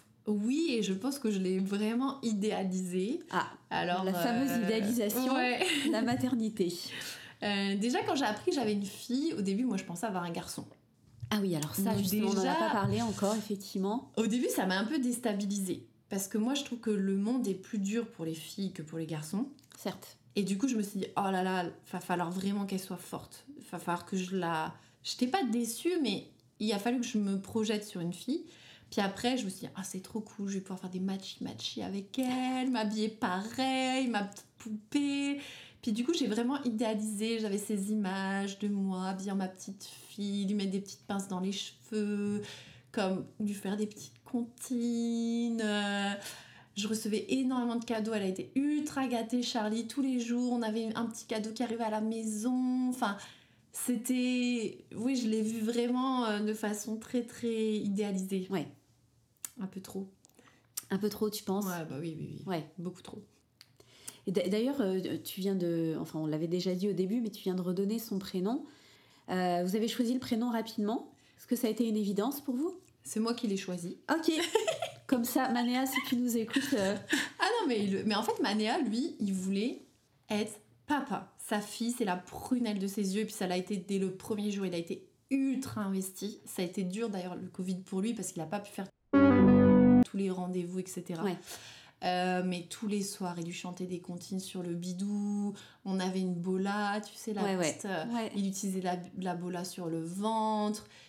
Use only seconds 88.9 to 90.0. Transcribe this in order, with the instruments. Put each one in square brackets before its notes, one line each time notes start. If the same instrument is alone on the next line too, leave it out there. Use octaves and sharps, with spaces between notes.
[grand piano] G2 [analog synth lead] C#4
[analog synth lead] B3
[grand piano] G1
[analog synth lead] B3
[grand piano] G1